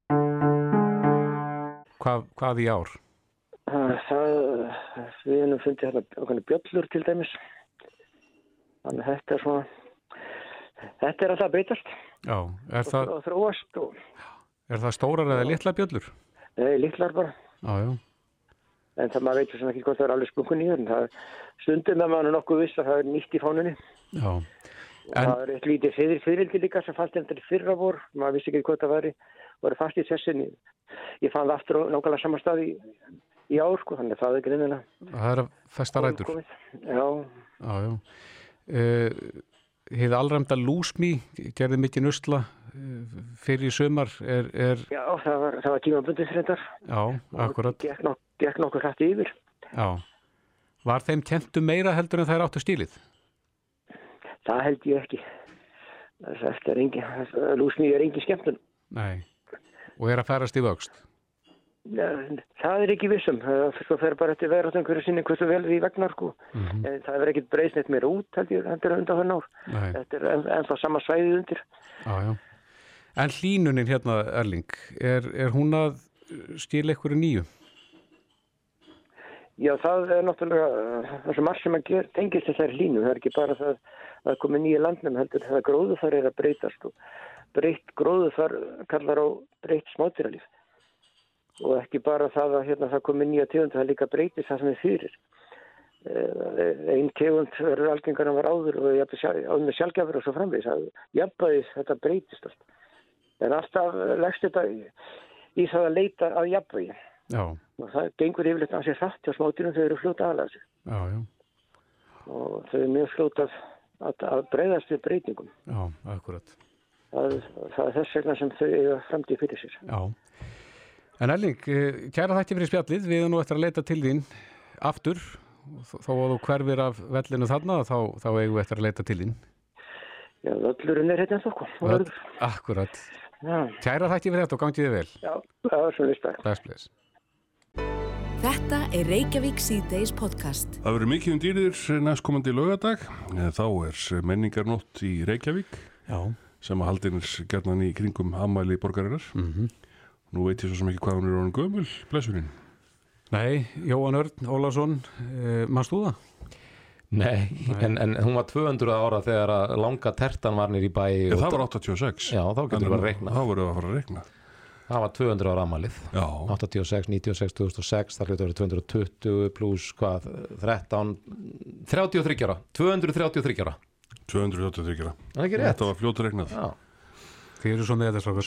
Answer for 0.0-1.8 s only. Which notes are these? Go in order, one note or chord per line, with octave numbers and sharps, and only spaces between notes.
D3
D3
G#3
D3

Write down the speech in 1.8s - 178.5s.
hvað, hvað í ár? Það, það, við erum fundið hérna okkur bjöllur til dæmis. Þannig að þetta er svona, þetta er alltaf að breytast Já, er það, og þróast og er það stórar eða litla bjöllur? Nei, líklar bara. Já, já, En það maður veitur sem ekki hvort það er alveg spunkun í. En það stundum með maður nokkuð viss að það er nýtt í fánunni. já. Og En- það er eitt lítið fyrir fyririldi líka sem fannst endur fyrra vor. Maður vissi ekki hvort það væri. Var fast í sessinni. Ég fann það aftur á nákvæmlega saman stað í, í ár, sko. Þannig að það er greinilega. Það er að festa rætur. Já, Já, já. Uh, Hið alræmda lúsmi gerði mikið nusla uh, fyrir sömar er, er já, það var, það var tímabundið þrendar. já, akkurat, Gekk, nok gekk nokkuð hrætti yfir. já. Var þeim kentu meira heldur en þær áttu stílið? Það held ég ekki. Þetta er engin, lúsmíð er engin skemmtun. Nei. Og er að færast í vöxt? Það er ekki vissum, það svo fer bara eftir verðast einhverju sinni hversu vel því vegnar sko. Mhm. en það er ekkit breyst neitt mér út held ég, þetta er undan hann ár þetta er en, ennþá sama svæðið undir já. En hlínunin hérna, Erling, er, er hún að stíla einhverju nýju? Já, það er náttúrulega uh, það sem allt sem að ger, tengist þessari línu það er ekki bara það að komi nýja landnum heldur það að gróðu þar er að breytast og breytt gróðu þar kallar á breytt smátýralíf og ekki bara það að hérna, það komi nýja tegund það líka breytist það sem er fyrir. Eh, einn tegund verður algengar en var áður og áður með sjálfgjafur og svo framvegis. Að jafnvægis þetta breytist allt. En alltaf leggst þetta í, í það að leita að jafnvægi. Já, og það gengur yfirleitt að sér hratt hjá smátýrum þau eru fljóta já, og þau eru mjög fljóta að, að breyðast við breytingum. Já, akkurat. það, það er þess vegna sem þau eiga framtíð fyrir sér. Já. En Erling, eh, kæra þætti fyrir spjallið, við erum nú eftir að leita til þín aftur, og þó þó að þú hverfir af vellinu þarna, þá, þá eigum við eftir að leita til þín. Já, völlurinn er hérna þokku Völl, akkurat. Já, Kæra þætti fyrir þetta og gangið þið vel. já, það er svona listar bless. Þetta er Reykjavík C-Days podcast. Það verður mikið um dýrðir næstkomandi lögadag. Þá er menningarnótt í Reykjavík Já. sem að haldin er gerðan í kringum ammæli borgarinnar. Mm Nú veit ég svo sem ekki hvað hún er orðin gömul, blessurinn. Nei, Jóhann Örn Ólafsson, eh, mannst þú það? Nei, En, en hún var 200 ára þegar að langa tertan var nýr í bæ það var 86. Já, þá getur við bara að reikna. Þá vorum við að fara að reikna. það var 200 ára amalið Já, 86, 96, 2006 það hlutur að vera 220 pluss hvað 13, 33 ára 233 ára 283. Það er ekki rétt Þetta var fljóta reiknað. Já, Þið eru svo með þetta strákar.